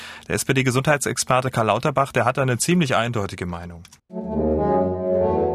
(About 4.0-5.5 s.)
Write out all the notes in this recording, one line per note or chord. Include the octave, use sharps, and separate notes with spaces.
F#3 A3
D#2 A3
G#3
F#2 G#3
F#2
G#3
E2 F#3 A3